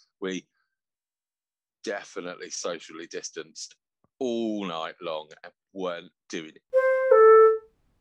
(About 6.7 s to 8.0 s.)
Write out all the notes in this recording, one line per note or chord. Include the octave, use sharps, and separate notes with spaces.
C5
A4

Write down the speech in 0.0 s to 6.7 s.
We definitely socially distanced all night long and weren't doing